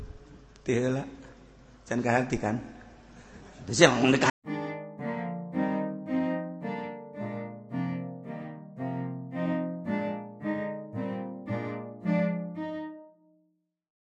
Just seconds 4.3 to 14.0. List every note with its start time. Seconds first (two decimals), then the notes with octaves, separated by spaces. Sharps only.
4.45 D#3 G#3 D4
4.99 D3 F3 A#3
5.53 D#3 G3 C4 D#4
6.07 F3 C4 D#4
6.61 D3 G3 A#3 D4
7.15 A#2 G#3 D4
7.70 C3 F3 A#3 D4
8.24 D#3 G3 A#3
8.78 C3 F3 A#3
9.32 F3 C4 D#4
9.85 A#2 G#3 D4
10.40 D3 G#3 D#4
10.94 A#2 G3 C4
11.47 A#2 G#3 D4
12.02 F3 G#3 D4
12.56 D#4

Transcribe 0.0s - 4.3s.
teu heula. Can ka hati kan terus yang ngomong